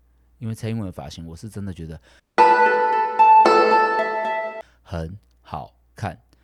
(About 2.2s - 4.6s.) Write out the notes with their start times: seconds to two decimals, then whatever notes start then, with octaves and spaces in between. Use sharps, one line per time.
2.38 B4 A5
2.66 A4
2.92 A4
3.19 A5
3.45 A4 B4
3.71 A5
3.99 E5
4.25 E5